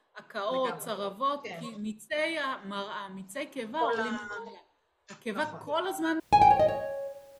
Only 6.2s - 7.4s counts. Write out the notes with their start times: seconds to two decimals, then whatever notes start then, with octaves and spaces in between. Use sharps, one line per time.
6.33 G#5
6.42 G5
6.51 C#5
6.60 D#5
6.68 C#5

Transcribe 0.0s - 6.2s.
הקאות, צרבות, כן. כי מיצי המראה, מיצי קיבה עולים... הקיבה נכון. כל הזמן